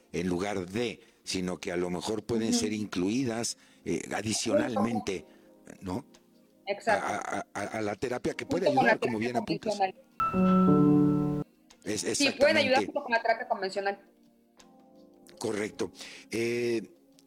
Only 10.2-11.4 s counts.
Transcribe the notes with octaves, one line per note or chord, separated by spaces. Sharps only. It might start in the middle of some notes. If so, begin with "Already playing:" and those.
Already playing: E6
F#3
D3